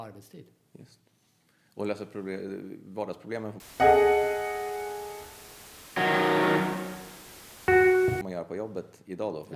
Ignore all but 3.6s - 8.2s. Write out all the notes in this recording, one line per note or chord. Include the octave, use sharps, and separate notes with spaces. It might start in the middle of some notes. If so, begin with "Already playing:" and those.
G#4 A4 D#5 F#5
D#3 F#3
F#4